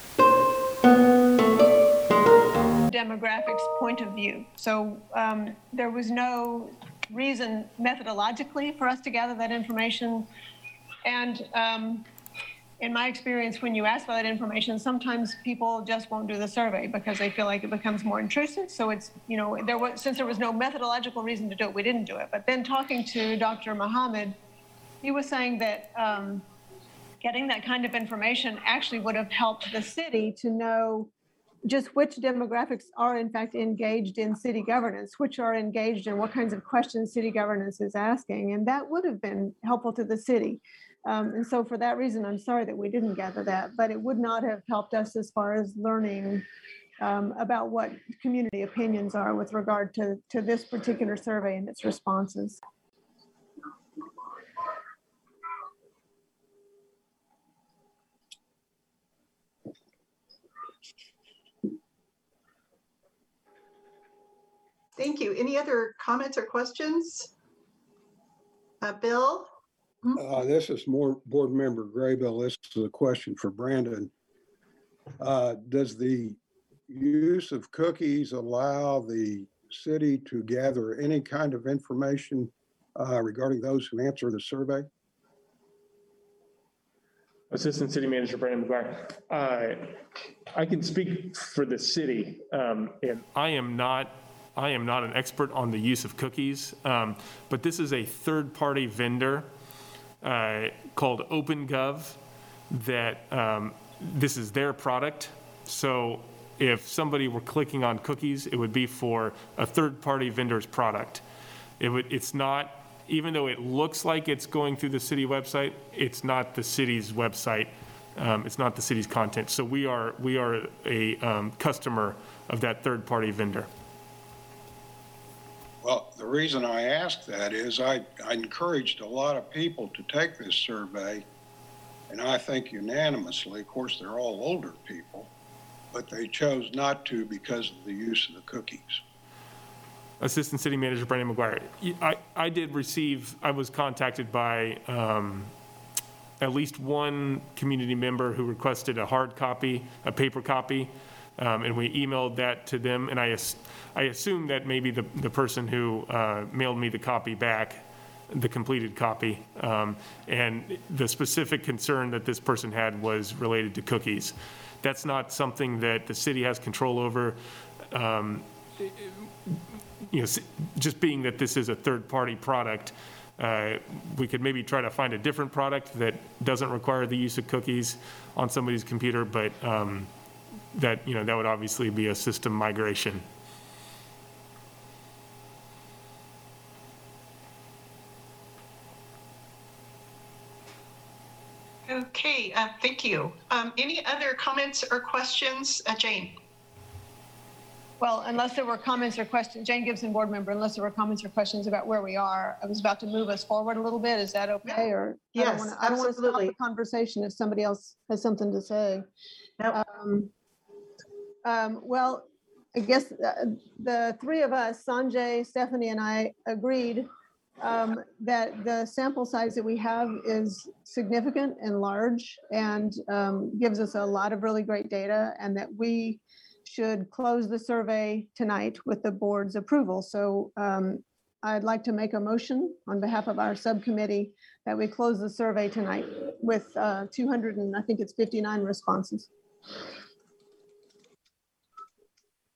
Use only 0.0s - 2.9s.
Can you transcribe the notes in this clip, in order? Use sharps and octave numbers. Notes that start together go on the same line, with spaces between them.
C5
B3
A3
D5
G#3
A#4
D#2